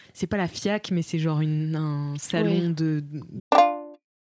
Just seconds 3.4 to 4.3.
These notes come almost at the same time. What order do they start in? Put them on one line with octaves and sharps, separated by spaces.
D4 G4 F4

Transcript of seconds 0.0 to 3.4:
c'est pas la FIAC, mais c'est genre une, un salon Ouais. de